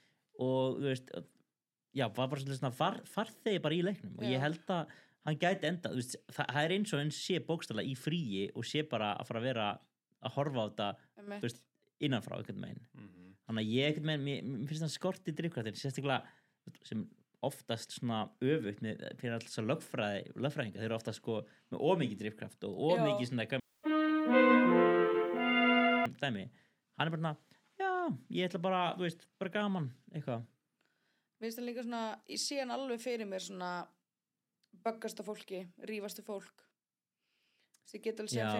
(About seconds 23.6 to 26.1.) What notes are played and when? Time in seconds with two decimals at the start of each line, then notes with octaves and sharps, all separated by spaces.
23.85 D#4
24.28 B3 D#4 C5
24.65 F3 A4
25.35 B3 F5